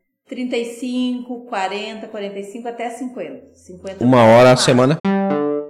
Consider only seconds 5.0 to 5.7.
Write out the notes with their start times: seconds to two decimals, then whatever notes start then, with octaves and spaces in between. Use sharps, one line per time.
5.05 G3
5.30 D3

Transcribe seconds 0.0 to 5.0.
35, 40, 45 até 50. 50 Uma por hora a semana.